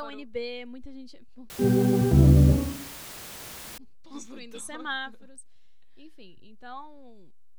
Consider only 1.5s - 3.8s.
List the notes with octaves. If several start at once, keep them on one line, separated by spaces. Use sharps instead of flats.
B2 G3 B3 G4
G4
G4
D2 C#3 G3 B3 E4
D4
D4
C#4